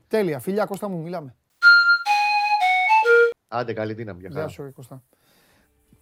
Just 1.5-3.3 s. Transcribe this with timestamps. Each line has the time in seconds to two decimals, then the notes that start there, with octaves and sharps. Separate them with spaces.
1.62 F6
2.06 G#5
2.60 F#5
2.88 A5
3.04 A#4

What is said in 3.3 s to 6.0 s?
Άντε, καλή δύναμη. Γεια σου, Κώστα.